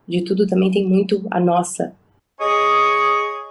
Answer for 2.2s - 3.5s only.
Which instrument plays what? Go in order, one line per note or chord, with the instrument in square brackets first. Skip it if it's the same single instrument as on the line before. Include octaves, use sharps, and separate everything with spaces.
[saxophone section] G#4 C#5 D#5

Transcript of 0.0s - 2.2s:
de tudo também tem muito a nossa,